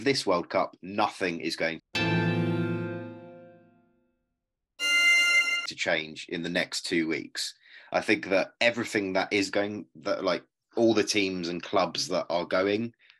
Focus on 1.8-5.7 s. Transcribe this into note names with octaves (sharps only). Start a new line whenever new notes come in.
A2 E3 F3 B3 G5 A5
F6 C7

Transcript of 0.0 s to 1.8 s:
this World Cup, nothing is going